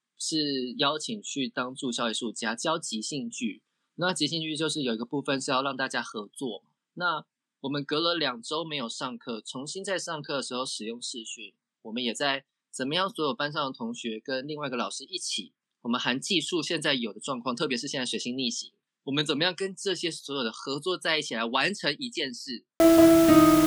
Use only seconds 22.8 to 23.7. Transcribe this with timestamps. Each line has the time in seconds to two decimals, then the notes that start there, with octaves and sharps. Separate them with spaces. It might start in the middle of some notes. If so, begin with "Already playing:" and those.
Already playing: E4
22.98 E4
23.28 D#4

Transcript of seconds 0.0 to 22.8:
是邀请去当助教艺术家教即兴剧，那即兴剧就是有一个部分是要让大家合作。那我们隔了两周没有上课，重新在上课的时候使用视讯，我们也在怎么样所有班上的同学跟另外一个老师一起，我们含技术现在有的状况，特别是现在水星逆行，我们怎么样跟这些所有的合作在一起来完成一件事？